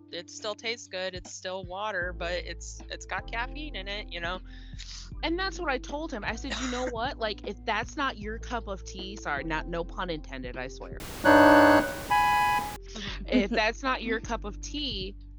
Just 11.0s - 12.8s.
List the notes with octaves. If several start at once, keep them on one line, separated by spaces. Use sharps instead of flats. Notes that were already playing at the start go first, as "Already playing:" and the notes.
G2 G3 D4 D#4 C#5 F#6
G#5 B5